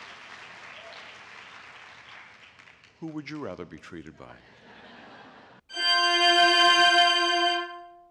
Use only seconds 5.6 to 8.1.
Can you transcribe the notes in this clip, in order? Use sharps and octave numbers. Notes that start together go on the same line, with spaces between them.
F4 G6